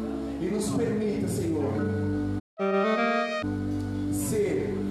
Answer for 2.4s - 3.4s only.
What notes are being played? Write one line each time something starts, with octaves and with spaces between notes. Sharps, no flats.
G3 D#5
G3
A3
A#3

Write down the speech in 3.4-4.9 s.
ser